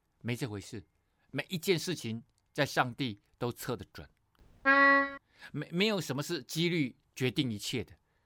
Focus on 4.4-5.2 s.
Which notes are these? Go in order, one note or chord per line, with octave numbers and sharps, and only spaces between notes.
C#4